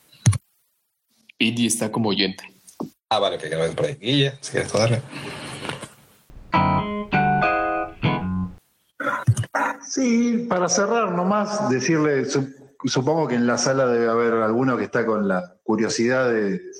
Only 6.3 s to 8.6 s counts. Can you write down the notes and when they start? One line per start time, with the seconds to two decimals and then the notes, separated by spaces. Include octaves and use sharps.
6.54 F#2 D3 A#3 C4 D#4 E4
6.78 G#3
7.13 D2 D3 G3 F#4 F#5
7.42 E4 G#4 C5 D#5 F5 F#5
8.03 B1 D3 E3 G#3 B3
8.21 F#2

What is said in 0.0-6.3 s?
Indy está como oyente. Ah, vale, que por ahí. Guille, si quieres darle.